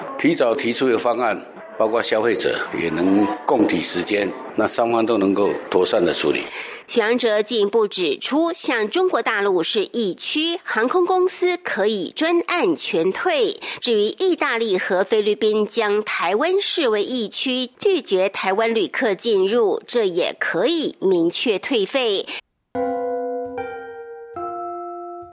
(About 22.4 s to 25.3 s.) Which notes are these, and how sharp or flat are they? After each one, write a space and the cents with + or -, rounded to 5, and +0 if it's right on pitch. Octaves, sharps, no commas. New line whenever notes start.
C4 +10 B4 +0 F5 +5
A#4 +0 G5 +0
F4 +0 F5 +0 E6 +0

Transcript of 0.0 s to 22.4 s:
提早提出一个方案，包括消费者也能共体时间，那双方都能够妥善的处理。许阳哲进一步指出，像中国大陆是疫区，航空公司可以专案全退；至于意大利和菲律宾将台湾视为疫区，拒绝台湾旅客进入，这也可以明确退费。